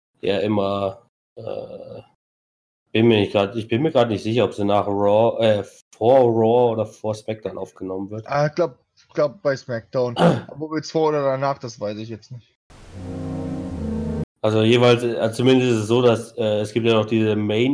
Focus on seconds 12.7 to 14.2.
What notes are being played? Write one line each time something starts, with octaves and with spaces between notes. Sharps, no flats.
F#2 D#3 F#3 C4
E2 D#3 A3